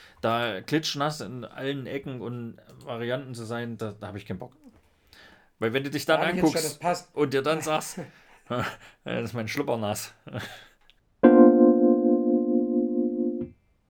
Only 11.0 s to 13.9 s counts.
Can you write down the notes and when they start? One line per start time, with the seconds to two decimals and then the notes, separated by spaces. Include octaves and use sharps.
11.23 A#3 B3 D4 F4 C5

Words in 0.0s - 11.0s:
da klitschnass in allen Ecken und Varianten zu sein, da, da habe ich keinen Bock. Weil wenn du dich dann Da ich das anguckst und dir dann sagst, das ist mein Schlupper nass.